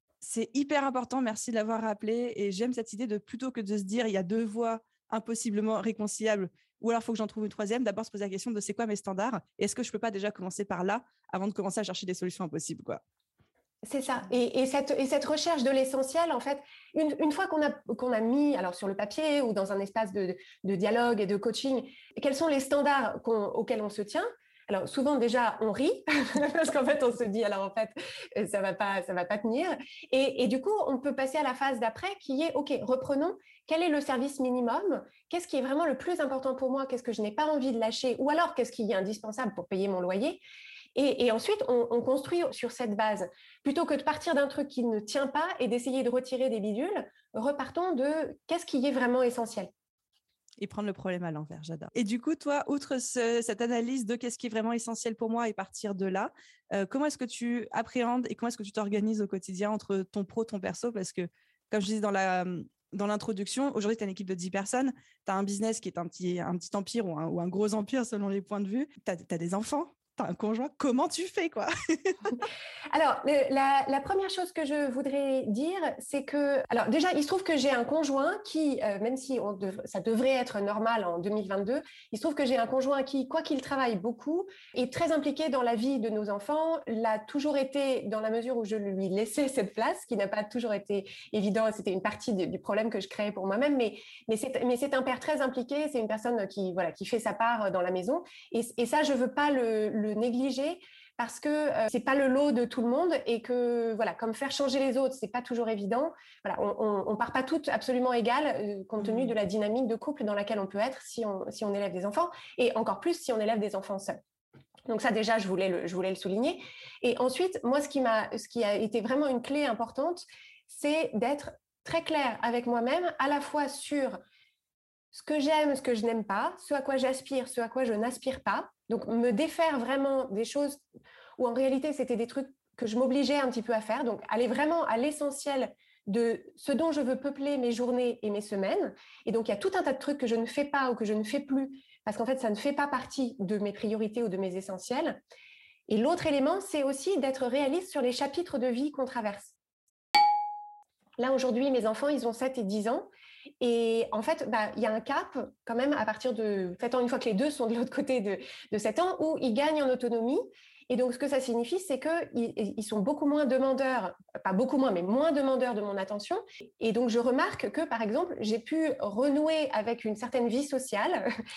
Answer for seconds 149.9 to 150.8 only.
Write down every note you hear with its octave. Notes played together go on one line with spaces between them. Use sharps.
G#5